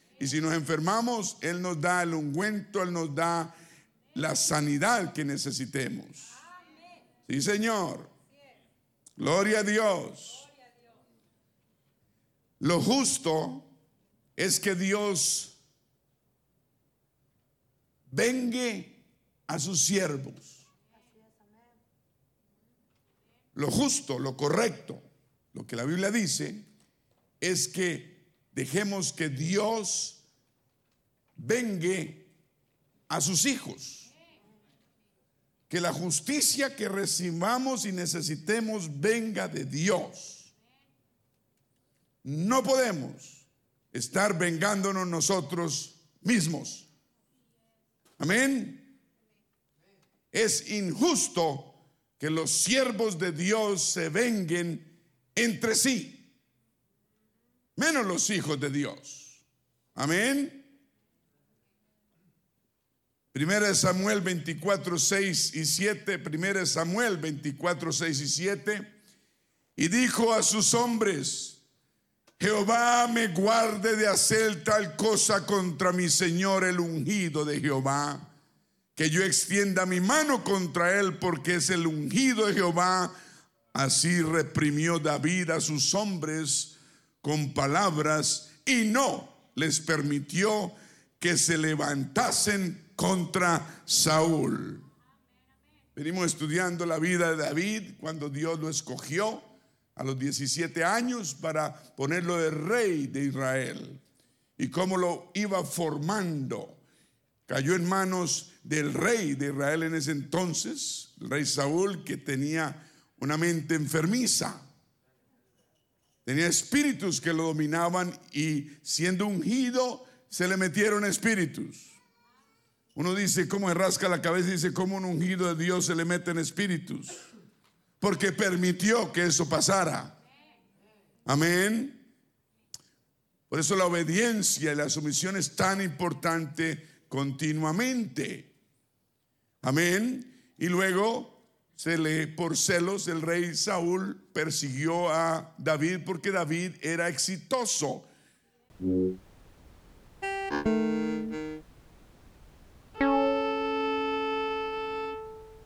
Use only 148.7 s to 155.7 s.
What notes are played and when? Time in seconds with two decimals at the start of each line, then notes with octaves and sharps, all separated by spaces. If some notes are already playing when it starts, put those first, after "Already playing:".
148.82 F#2
150.22 G4
150.51 D2
150.66 D#3 A3
151.31 D#3
153.01 C#4 A4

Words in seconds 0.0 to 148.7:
Y si nos enfermamos, Él nos da el ungüento, Él nos da la sanidad que necesitemos. Sí, Señor. Gloria a Dios. Lo justo es que Dios vengue a sus siervos. Lo justo, lo correcto, lo que la Biblia dice, es que Dejemos que Dios vengue a sus hijos. Que la justicia que recibamos y necesitemos venga de Dios. No podemos estar vengándonos nosotros mismos. Amén. Es injusto que los siervos de Dios se venguen entre sí menos los hijos de Dios. Amén. Primera de Samuel 24, 6 y 7. Primera de Samuel 24, 6 y 7. Y dijo a sus hombres, Jehová me guarde de hacer tal cosa contra mi Señor el ungido de Jehová, que yo extienda mi mano contra él porque es el ungido de Jehová. Así reprimió David a sus hombres con palabras y no les permitió que se levantasen contra Saúl. Venimos estudiando la vida de David cuando Dios lo escogió a los 17 años para ponerlo de rey de Israel y cómo lo iba formando. Cayó en manos del rey de Israel en ese entonces, el rey Saúl, que tenía una mente enfermiza. Tenía espíritus que lo dominaban y siendo ungido se le metieron espíritus. Uno dice, ¿cómo rasca la cabeza? Y dice, ¿cómo un ungido de Dios se le meten espíritus? Porque permitió que eso pasara. Amén. Por eso la obediencia y la sumisión es tan importante continuamente. Amén. Y luego se le, por celos, el rey Saúl persiguió a David porque David era exitoso.